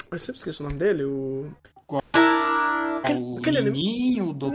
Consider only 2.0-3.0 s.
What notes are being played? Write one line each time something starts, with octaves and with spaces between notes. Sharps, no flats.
D4 E4 A#4